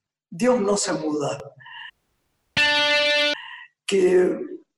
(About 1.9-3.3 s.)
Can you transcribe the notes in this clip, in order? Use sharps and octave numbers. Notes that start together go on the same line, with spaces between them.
D4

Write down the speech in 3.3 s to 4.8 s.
que,